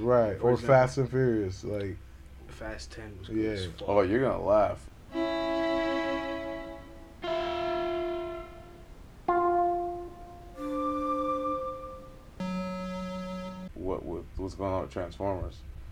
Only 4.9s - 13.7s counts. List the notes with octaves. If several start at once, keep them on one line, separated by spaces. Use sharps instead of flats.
C#4 E4
F4 E5
F4
D4 C5 D6
F#3